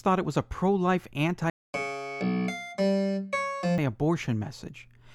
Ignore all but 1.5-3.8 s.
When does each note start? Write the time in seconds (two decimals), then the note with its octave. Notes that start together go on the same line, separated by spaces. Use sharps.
1.74 C#3
2.21 B1
2.48 F5
2.78 G3
3.33 C#5
3.63 F3